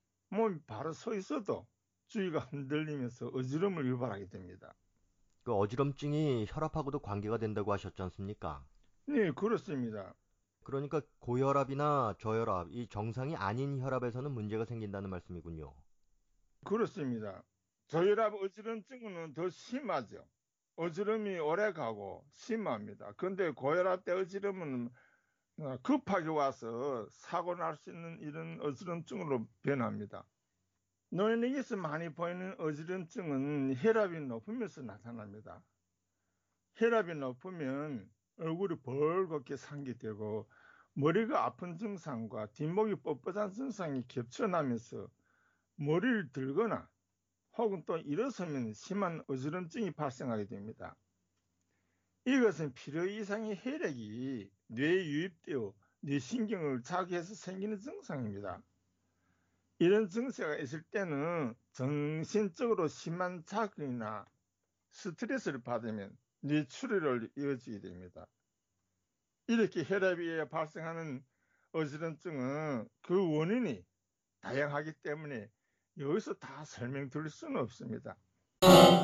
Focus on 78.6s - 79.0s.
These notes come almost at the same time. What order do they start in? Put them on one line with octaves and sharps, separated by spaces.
F#3 F2 G3 E3